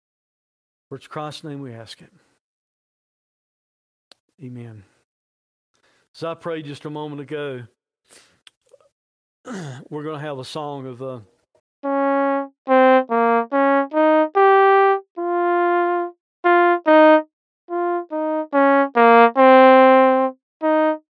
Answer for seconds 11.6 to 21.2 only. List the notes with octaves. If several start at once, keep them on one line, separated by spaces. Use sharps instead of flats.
C#4
C4
A#3
C#4
D#4
G4
F4
F4
D#4
F4
D#4
C#4
A#3
C4
D#4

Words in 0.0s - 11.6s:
For it's Christ's name we ask it. Amen. So I prayed just a moment ago. we're going to have a song of, uh,